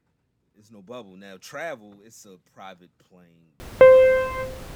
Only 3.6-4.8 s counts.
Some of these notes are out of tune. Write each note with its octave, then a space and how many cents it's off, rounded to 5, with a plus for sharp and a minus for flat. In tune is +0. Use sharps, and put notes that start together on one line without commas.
C5 -15